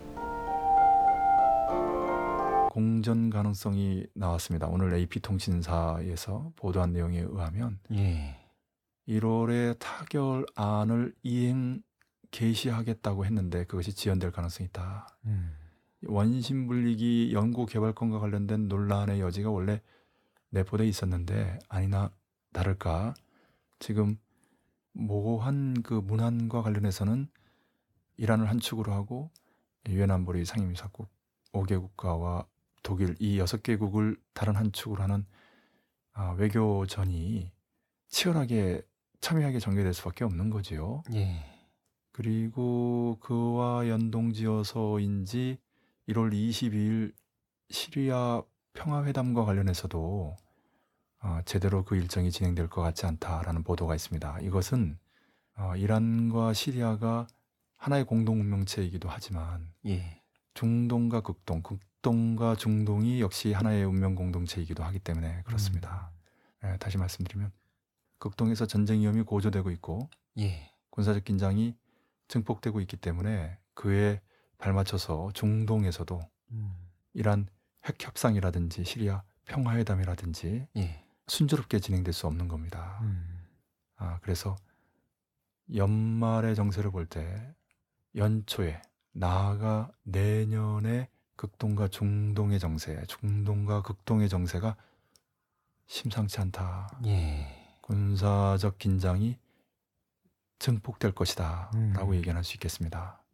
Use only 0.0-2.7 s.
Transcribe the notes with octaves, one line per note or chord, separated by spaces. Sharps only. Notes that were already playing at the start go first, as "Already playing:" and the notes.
Already playing: D3 F3 A3
A#4
G5
F5
G5
F5
E5
D3 F3 A3 D5
C5
C5
A#4
A4
G4
A4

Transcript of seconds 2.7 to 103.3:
공전 가능성이 나왔습니다. 오늘 AP통신사에서 보도한 내용에 의하면 예. 1월에 타결안을 이행 개시하겠다고 했는데 그것이 지연될 가능성이 있다. 음. 원심 분리기 연구 개발권과 관련된 논란의 여지가 원래 내포돼 있었는데 아니나 다를까 지금 모호한 그 문안과 관련해서는 이란을 한 축으로 하고 유엔 안보리 상임이사국 5개 국가와 독일 이 6개국을 다른 한 축으로 하는 아, 외교전이 치열하게 첨예하게 전개될 수밖에 없는 거지요. 예. 그리고 그와 연동지어서인지 1월 22일 시리아 평화회담과 관련해서도 어, 제대로 그 일정이 진행될 것 같지 않다라는 보도가 있습니다. 이것은 어, 이란과 시리아가 하나의 공동 운명체이기도 하지만 예. 중동과 극동, 극동과 중동이 역시 하나의 운명 공동체이기도 하기 때문에 그렇습니다. 예, 다시 말씀드리면 극동에서 전쟁 위험이 고조되고 있고 예. 군사적 긴장이 증폭되고 있기 때문에 그에 발맞춰서 중동에서도 음. 이란 핵 협상이라든지 시리아 평화회담이라든지 예. 순조롭게 진행될 수 없는 겁니다. 음. 아, 그래서 연말의 정세를 볼때 연초에 나아가 내년에 극동과 중동의 정세, 중동과 극동의 정세가 심상치 않다. 예. 군사적 긴장이 증폭될 것이다. 음. 라고 예견할 수 있겠습니다.